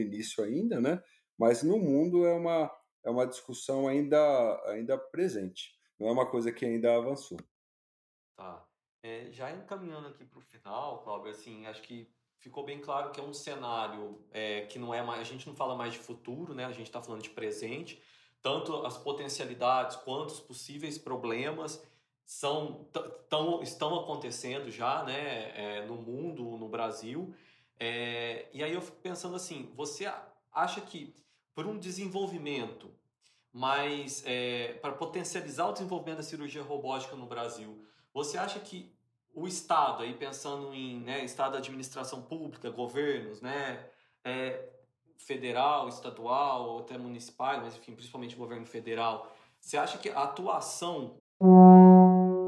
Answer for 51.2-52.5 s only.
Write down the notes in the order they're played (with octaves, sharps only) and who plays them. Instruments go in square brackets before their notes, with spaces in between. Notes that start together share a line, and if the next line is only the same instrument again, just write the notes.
[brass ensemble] F#3